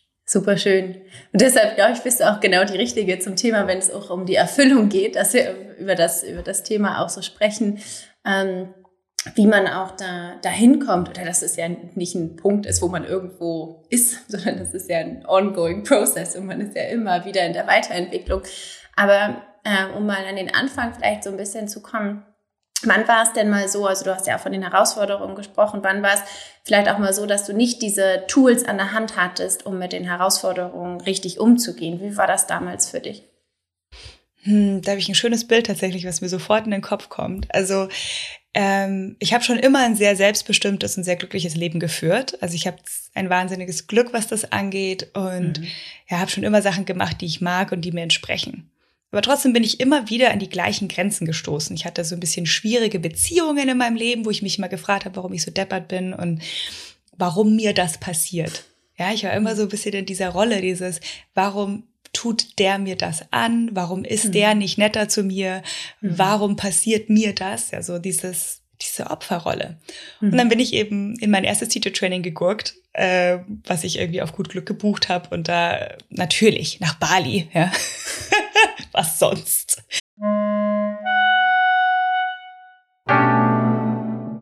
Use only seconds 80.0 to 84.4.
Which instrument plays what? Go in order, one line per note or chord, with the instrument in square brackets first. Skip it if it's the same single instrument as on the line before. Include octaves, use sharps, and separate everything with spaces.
[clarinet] G#3
F#5
[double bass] B2 A3 [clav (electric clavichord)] C#4 D4 G4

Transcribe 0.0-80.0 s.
Super schön. Und deshalb, glaube ich, bist du auch genau die Richtige zum Thema, wenn es auch um die Erfüllung geht, dass wir über das, über das Thema auch so sprechen. Ähm, wie man auch da dahin kommt oder dass es ja nicht ein Punkt ist, wo man irgendwo ist, sondern das ist ja ein ongoing process und man ist ja immer wieder in der Weiterentwicklung. Aber äh, um mal an den Anfang vielleicht so ein bisschen zu kommen, wann war es denn mal so, also du hast ja auch von den Herausforderungen gesprochen, wann war es vielleicht auch mal so, dass du nicht diese Tools an der Hand hattest, um mit den Herausforderungen richtig umzugehen? Wie war das damals für dich? Hm, da habe ich ein schönes Bild tatsächlich, was mir sofort in den Kopf kommt. Also ähm, ich habe schon immer ein sehr selbstbestimmtes und sehr glückliches Leben geführt. Also ich habe ein wahnsinniges Glück, was das angeht und mhm. ja, habe schon immer Sachen gemacht, die ich mag und die mir entsprechen. Aber trotzdem bin ich immer wieder an die gleichen Grenzen gestoßen. Ich hatte so ein bisschen schwierige Beziehungen in meinem Leben, wo ich mich mal gefragt habe, warum ich so deppert bin und warum mir das passiert. Ja, ich war immer so ein bisschen in dieser Rolle, dieses, warum tut der mir das an? Warum ist mhm. der nicht netter zu mir? Mhm. Warum passiert mir das? Ja, so dieses, diese Opferrolle. Mhm. Und dann bin ich eben in mein erstes Teacher Training gegurkt, äh, was ich irgendwie auf gut Glück gebucht habe und da natürlich nach Bali, ja. was sonst?